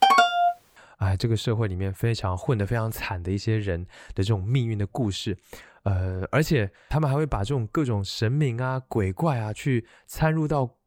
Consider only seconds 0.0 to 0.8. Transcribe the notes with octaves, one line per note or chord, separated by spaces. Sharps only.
G5
C#6
F5